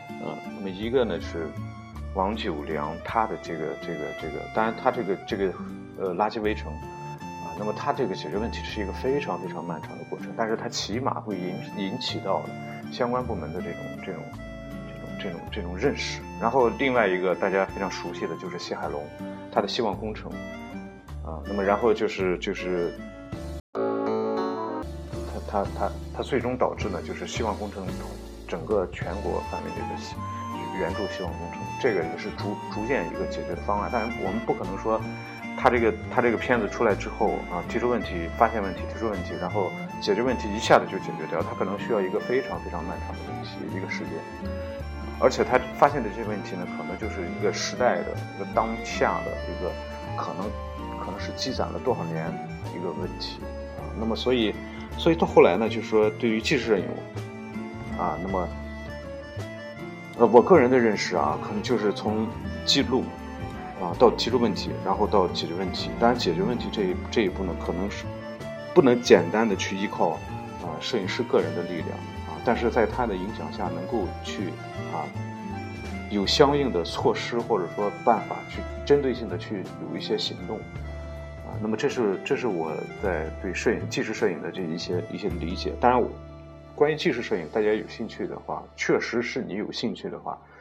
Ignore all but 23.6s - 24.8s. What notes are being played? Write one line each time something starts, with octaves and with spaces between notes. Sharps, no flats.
A1 C#4
A2
C#4
F#3
E4
C4 D#4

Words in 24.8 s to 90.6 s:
他他他他最终导致呢，就是希望工程整个全国范围内的援助希望工程，这个也是逐逐渐一个解决的方案。但是我们不可能说他这个他这个片子出来之后啊，提出问题、发现问题、提出问题，然后解决问题一下子就解决掉，他可能需要一个非常非常漫长的问题一个时间。而且他发现的这些问题呢，可能就是一个时代的一个当下的一个可能，可能是积攒了多少年一个问题啊。那么，所以，所以到后来呢，就是说对于纪实摄影啊，那么呃，我个人的认识啊，可能就是从记录啊到提出问题，然后到解决问题。当然，解决问题这一这一步呢，可能是不能简单的去依靠啊摄影师个人的力量啊。但是在他的影响下，能够去啊有相应的措施或者说办法去针对性的去有一些行动啊。那么这是这是我在对摄影纪实摄影的这一些一些理解。当然我，关于纪实摄影，大家有兴趣的话，确实是你有兴趣的话，